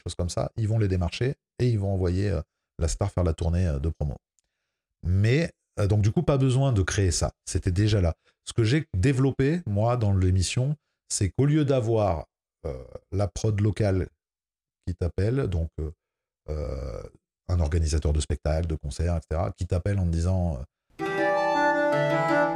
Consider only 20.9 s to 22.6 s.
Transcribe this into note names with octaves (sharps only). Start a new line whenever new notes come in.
E3 G4
G3
E3 D5
A5
D4
D4
D3 E5
E3 E4
E3 D4